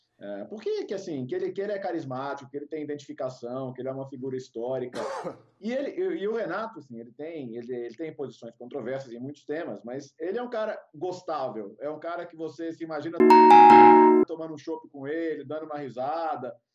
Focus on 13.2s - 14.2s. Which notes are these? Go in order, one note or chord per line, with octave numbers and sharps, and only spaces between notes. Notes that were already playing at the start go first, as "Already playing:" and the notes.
Already playing: A#3 D#4 F#4
A#5
G#5
A#3 D#4 F#4 A#5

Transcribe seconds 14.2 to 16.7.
tomando um chopp com ele, dando uma risada.